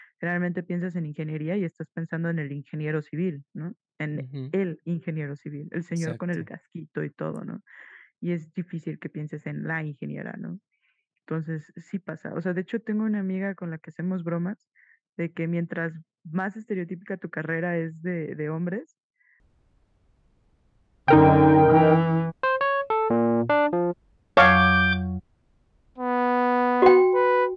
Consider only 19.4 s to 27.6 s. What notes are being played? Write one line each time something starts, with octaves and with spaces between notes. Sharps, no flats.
F#2 D3 D#4 A#4 G5
E3
C5
C#5
A4
A#2
D4
F3
F2 F#3 C#5 F5 D6 G6
B3
F#4 G5
B4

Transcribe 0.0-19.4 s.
generalmente piensas en ingeniería y estás pensando en el ingeniero civil, ¿no? En el ingeniero civil, el señor con el casquito y todo, ¿no? Y es difícil que pienses en la ingeniera, ¿no? Entonces, sí pasa. O sea, de hecho, tengo una amiga con la que hacemos bromas de que mientras más estereotípica tu carrera es de, de hombres,